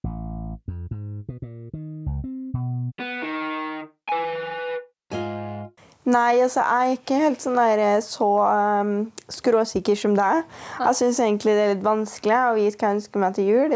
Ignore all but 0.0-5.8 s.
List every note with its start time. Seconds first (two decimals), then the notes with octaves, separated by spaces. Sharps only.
0.04 A1
0.68 F2
0.91 G#2
1.29 B2
1.42 A#2
1.74 D#3
2.06 C#2
2.24 C4
2.54 B2
3.00 B3
3.22 D#3
4.09 B4 G#5
5.11 G#2 F4 D#5 G#5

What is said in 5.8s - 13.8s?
Nei, altså jeg er ikke helt sånn der, eh, så um, skråsikker som deg. Jeg syns egentlig det er litt vanskelig å vite hva jeg ønsker meg til jul.